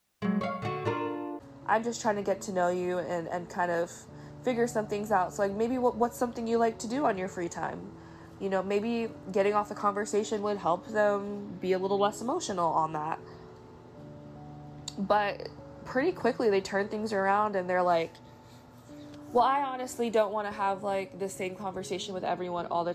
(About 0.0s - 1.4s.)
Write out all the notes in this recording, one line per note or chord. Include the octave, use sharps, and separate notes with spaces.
F#3 G#3
C#5 F5
D3 F#4
D4 F4 A#4